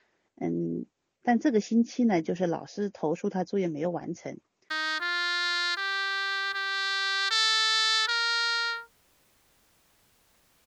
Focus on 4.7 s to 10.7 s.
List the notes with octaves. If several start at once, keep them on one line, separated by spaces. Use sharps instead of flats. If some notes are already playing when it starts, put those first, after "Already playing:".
Already playing: D#4
F4
G4
G4
A4
A#4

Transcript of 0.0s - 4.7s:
嗯，但这个星期呢，就是老师投诉他作业没有完成，